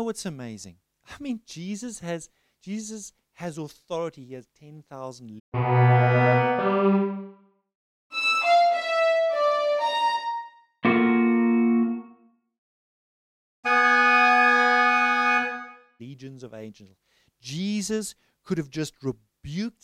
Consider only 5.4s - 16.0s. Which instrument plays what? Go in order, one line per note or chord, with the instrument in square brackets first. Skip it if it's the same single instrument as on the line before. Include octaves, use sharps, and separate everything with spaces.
[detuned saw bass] B2 [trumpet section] A#3 B3
[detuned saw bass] G3
[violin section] E6
F5
E5
D5
A#5
[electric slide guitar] A#3 F4 F#4 A4 A#4
[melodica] B3 F#5 G#5 D#6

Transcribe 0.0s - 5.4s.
what's amazing? I mean, Jesus has Jesus has authority. He has 10,000